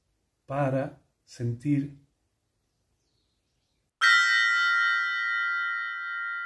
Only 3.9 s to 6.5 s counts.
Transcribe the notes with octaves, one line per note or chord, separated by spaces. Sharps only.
E6 F6 G6 A#6 B6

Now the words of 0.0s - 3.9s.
para sentir,